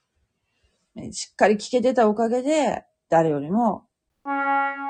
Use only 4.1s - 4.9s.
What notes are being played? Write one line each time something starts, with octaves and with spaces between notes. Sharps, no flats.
C#4